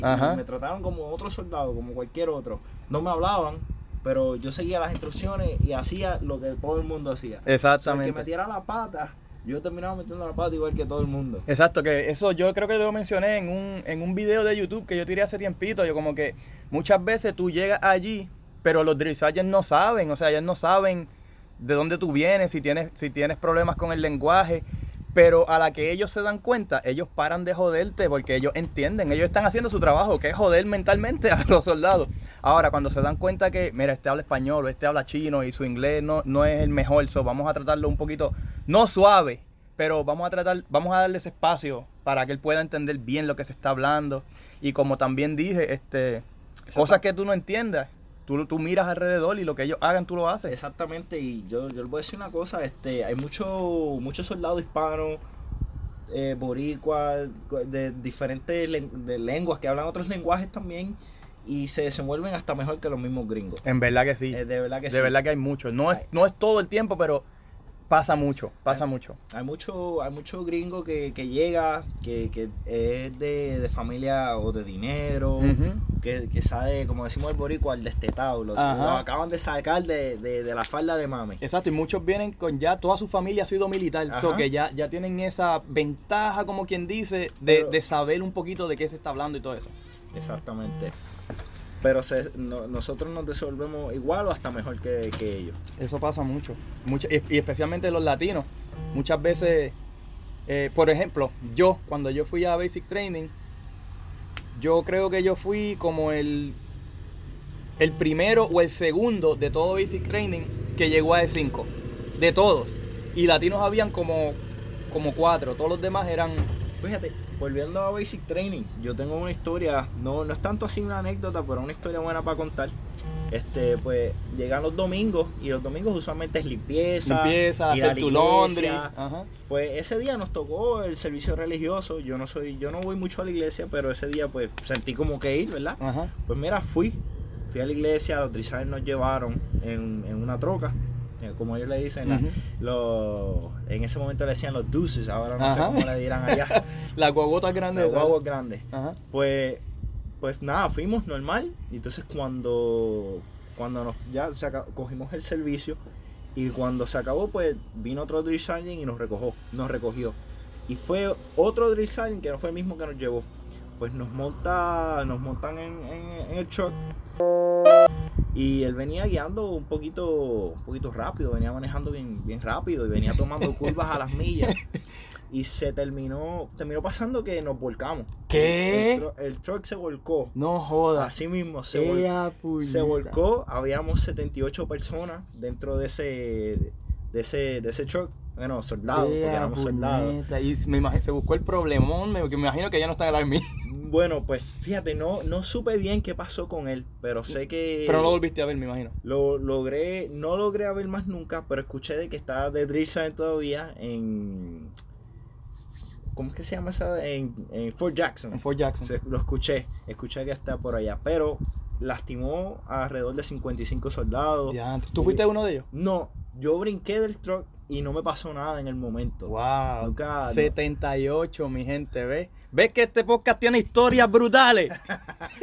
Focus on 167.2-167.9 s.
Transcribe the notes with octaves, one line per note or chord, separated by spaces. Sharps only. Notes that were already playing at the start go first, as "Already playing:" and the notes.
Already playing: F3
D#5
E5